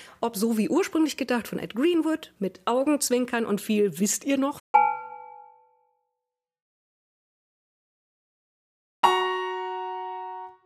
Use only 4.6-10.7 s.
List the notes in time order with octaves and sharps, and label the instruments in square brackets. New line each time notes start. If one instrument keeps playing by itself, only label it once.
[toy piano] B4 G#5 A5
[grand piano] F#4 A#5 C#6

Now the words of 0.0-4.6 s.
ob so wie ursprünglich gedacht von Ed Greenwood mit Augenzwinkern und viel wisst ihr noch